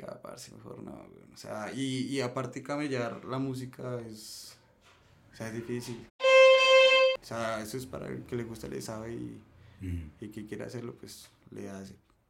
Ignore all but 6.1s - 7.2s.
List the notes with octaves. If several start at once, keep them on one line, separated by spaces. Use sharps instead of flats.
C5
C5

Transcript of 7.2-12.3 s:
O sea, eso es para el que le gusta, le sabe y, y que quiere hacerlo, pues le hace.